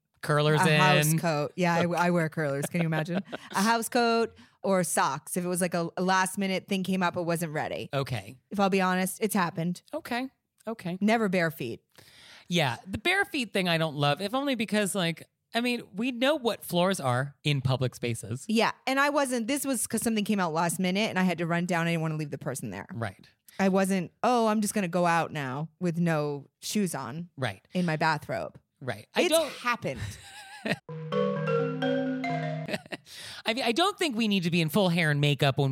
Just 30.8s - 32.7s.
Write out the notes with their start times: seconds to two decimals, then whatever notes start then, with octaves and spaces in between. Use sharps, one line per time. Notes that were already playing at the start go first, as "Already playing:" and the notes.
30.89 D#3
31.12 G3 A4 B4
31.36 D#3
31.47 A#4 C5
31.59 C4
31.82 C4 B4 C#5
32.06 C4
32.24 F5
32.29 D#3 E5
32.43 D#5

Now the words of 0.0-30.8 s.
Curlers a in. house coat. Yeah, I, I wear curlers. Can you imagine? a house coat or socks. If it was like a, a last minute thing came up, it wasn't ready. Okay. If I'll be honest, it's happened. Okay. Okay. Never bare feet. Yeah. The bare feet thing I don't love, if only because, like, I mean, we know what floors are in public spaces. Yeah. And I wasn't, this was because something came out last minute and I had to run down. I didn't want to leave the person there. Right. I wasn't, oh, I'm just going to go out now with no shoes on Right. in my bathrobe. Right. I It's happened.